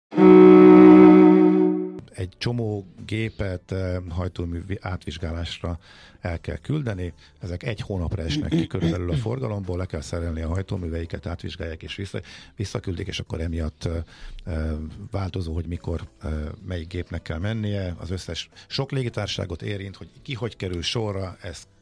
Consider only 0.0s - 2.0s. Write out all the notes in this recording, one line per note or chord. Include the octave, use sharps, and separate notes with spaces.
F#3 D#4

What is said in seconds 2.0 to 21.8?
egy csomó gépet hajtómű átvizsgálásra el kell küldeni, ezek egy hónapra esnek ki körülbelül a forgalomból, le kell szerelni a hajtóműveiket, átvizsgálják és vissza, visszaküldik, és akkor emiatt változó, hogy mikor melyik gépnek kell mennie, az összes sok légitárságot érint, hogy ki hogy kerül sorra, ezt